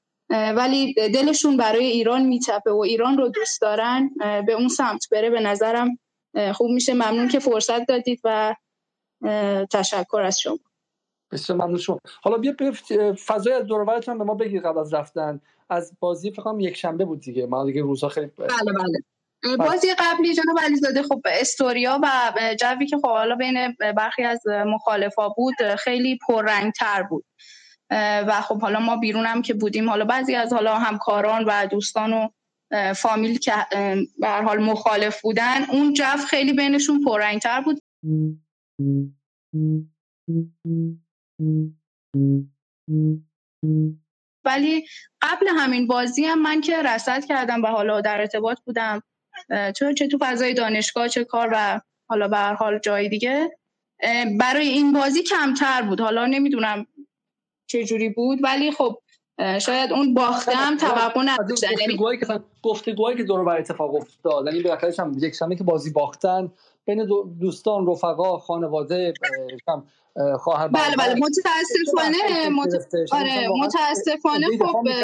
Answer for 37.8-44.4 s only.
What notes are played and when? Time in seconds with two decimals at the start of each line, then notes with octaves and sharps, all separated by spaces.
38.05 D#3
38.79 C#3
39.54 D#3
40.28 E3
40.65 E3
41.40 D#3
42.14 C#3
42.89 D#3
43.63 D#3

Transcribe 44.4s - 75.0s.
ولی قبل همین بازی هم من که رصد کردم و حالا در ارتباط بودم چه چه تو فضای دانشگاه چه کار و حالا به هر حال جای دیگه برای این بازی کمتر بود. حالا نمی‌دونم چه جوری بود ولی خب شاید اون باختم توقع نداشتن گفتگوهایی که گفتگوهایی که دور بر اتفاق افتاد. یعنی به هم یک شنبه که بازی باختن بین دوستان رفقا خانواده خواهر بله بله متاسفانه مت... آره متاسفانه خب